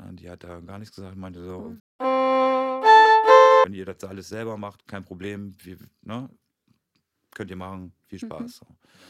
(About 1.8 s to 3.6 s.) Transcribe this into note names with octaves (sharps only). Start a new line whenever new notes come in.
C4
A4 A5
A4 C5